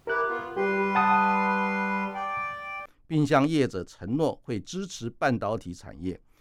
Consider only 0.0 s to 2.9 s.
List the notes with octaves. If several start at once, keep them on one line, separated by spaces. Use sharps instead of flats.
E4 G4 A#4 F#6
B3 F4
G3 G4 B4 C6
F#5 A5 D#6
D5 G5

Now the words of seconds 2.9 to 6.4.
并向业者承诺会支持半导体产业。